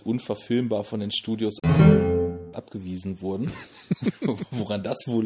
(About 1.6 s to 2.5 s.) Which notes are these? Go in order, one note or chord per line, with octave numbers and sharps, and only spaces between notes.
E2
C#3
D#3
G3
F2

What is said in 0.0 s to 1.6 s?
unverfilmbar von den Studios